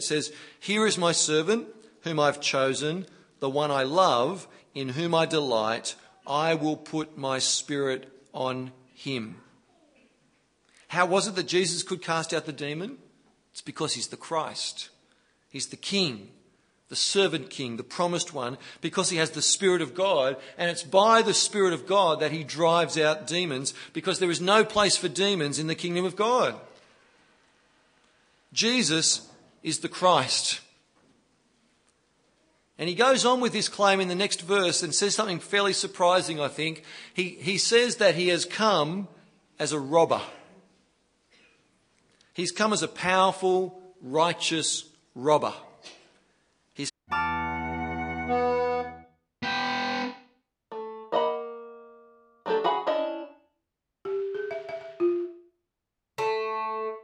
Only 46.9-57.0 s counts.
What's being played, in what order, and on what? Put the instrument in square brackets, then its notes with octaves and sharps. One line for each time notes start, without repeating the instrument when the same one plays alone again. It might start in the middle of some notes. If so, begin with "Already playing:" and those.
[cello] E2 F#5 [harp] A5 D6 F6
[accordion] B3
[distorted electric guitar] B3 G5
[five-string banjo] A3
A#3 D#5 F#5 B5
F#3 A3 D4 G4 A4
F#4 G#4 F#5 B5
C#4 D4 E4 D#5
[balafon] G4
G#4
E5
E5
E5
F4
[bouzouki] A3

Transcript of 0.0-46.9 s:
says, Here is my servant, whom I've chosen, the one I love, in whom I delight. I will put my spirit on him. How was it that Jesus could cast out the demon? It's because he's the Christ. He's the king, the servant king, the promised one, because he has the Spirit of God. And it's by the Spirit of God that he drives out demons, because there is no place for demons in the kingdom of God. Jesus is the Christ. And he goes on with this claim in the next verse and says something fairly surprising, I think. He, he says that he has come as a robber. He's come as a powerful, righteous robber. He's